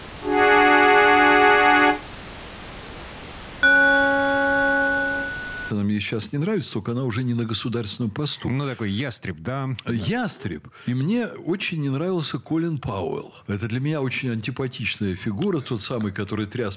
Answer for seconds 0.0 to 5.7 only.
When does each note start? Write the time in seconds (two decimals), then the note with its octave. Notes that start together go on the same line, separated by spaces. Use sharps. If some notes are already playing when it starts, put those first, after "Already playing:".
0.23 D4 F#4 G#4
3.63 C#4 F#6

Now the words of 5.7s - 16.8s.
она мне сейчас не нравится, только она уже не на государственном посту. Ну, такой ястреб, да. Ястреб. И мне очень не нравился Колин Пауэлл. Это для меня очень антипатичная фигура, тот самый, который тряс